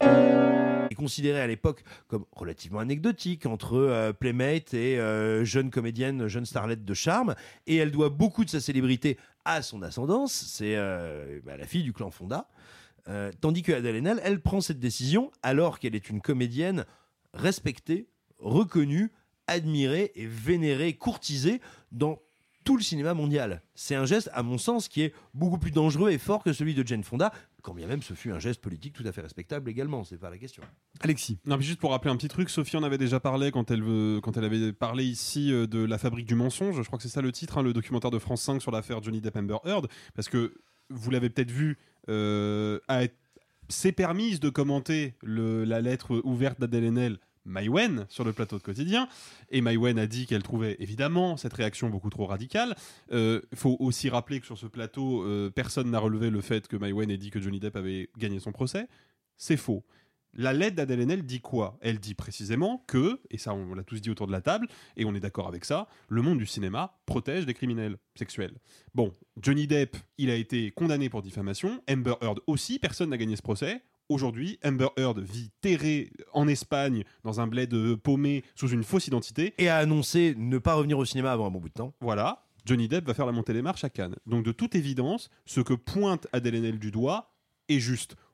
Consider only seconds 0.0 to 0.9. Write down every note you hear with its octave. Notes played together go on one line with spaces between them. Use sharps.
C3 B3 C#4 D4